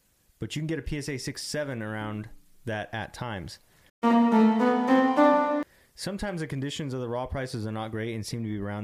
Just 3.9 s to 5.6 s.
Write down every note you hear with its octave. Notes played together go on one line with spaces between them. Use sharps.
A#3
A3
B3
C4
D4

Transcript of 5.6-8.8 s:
Sometimes the conditions of the raw prices are not great and seem to be around